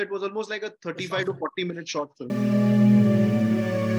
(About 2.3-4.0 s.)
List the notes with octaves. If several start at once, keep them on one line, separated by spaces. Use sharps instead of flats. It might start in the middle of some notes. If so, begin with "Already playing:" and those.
Already playing: B2 G#3 D5
A2 F#3
C#5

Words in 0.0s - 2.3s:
It was almost like a 35 to 40 minute short film.